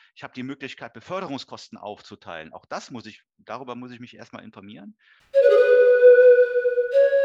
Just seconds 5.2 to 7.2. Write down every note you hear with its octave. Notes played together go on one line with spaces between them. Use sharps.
C#5
B4
G#4
B4
C#5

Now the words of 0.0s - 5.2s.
Ich habe die Möglichkeit, Beförderungskosten aufzuteilen. Auch das muss ich, darüber muss ich mich erstmal informieren.